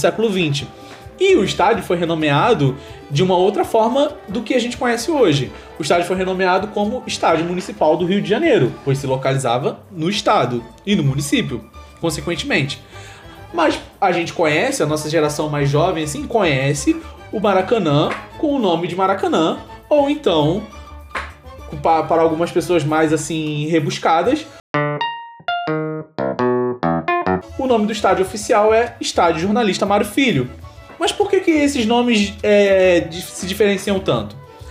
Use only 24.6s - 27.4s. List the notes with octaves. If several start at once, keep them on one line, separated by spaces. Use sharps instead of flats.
D3
A#5
F5
D#3
C2
B2
E2
F4
F#2